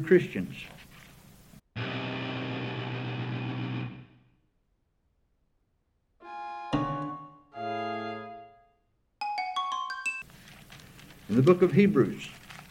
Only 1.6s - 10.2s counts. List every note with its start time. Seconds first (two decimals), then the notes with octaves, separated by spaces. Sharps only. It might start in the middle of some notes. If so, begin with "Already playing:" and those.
1.77 B1 C3
6.22 F4 G#5
6.73 D3 D#3 C#5
7.54 A2 G#4 F5
9.21 G#5
9.38 F#5
9.56 C#6
9.72 C6
9.90 G6
10.06 E7